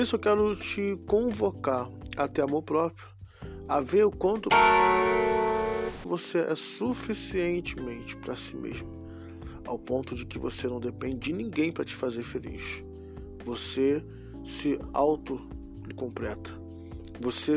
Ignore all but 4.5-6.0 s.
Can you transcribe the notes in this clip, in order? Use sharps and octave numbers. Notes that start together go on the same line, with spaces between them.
F#3 A3 A#4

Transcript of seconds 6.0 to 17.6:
você é suficientemente para si mesmo, ao ponto de que você não depende de ninguém para te fazer feliz. Você se auto completa. Você